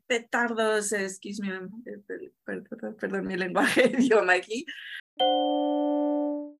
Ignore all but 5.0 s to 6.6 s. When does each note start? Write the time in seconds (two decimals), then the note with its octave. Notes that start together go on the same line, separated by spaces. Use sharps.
5.20 D4 C5 F#5 G7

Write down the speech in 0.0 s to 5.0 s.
petardos, excuse me, perdón, mi lenguaje idioma aquí,